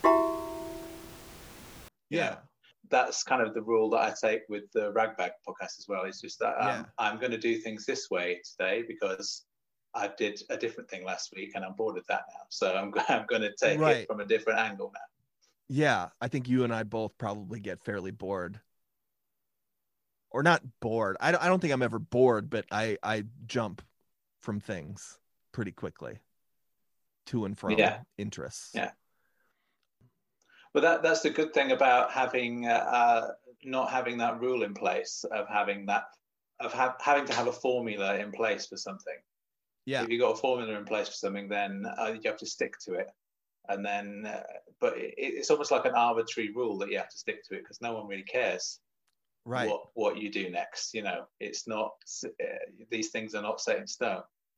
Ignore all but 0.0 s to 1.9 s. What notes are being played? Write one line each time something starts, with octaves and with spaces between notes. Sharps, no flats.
E4 F#4 G4 E5 A#5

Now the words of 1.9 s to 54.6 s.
Yeah. know, that's kind of the rule that I take with the Ragbag podcast as well. It's just that um, Yeah. I'm going to do things this way today because I did a different thing last week and I'm bored of that now. So I'm, I'm going to take Right. it from a different angle now. Yeah, I think you and I both probably get fairly bored. Or not bored. I don't, I don't think I'm ever bored, but I I jump from things pretty quickly to and from Yeah. interests. Yeah. But that that's the good thing about having uh, uh, not having that rule in place of having that of ha- having to have a formula in place for something. Yeah. If you've got a formula in place for something, then uh, you have to stick to it. And then, uh, but it, it's almost like an arbitrary rule that you have to stick to it because no one really cares Right. what what you do next. You know, it's not uh, these things are not set in stone.